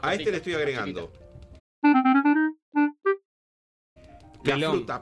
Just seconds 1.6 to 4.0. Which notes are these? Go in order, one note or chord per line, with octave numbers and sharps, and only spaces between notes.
D4
C4
C4
C#4
D4
D#4
D4
G4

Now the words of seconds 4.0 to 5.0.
la Melón, fruta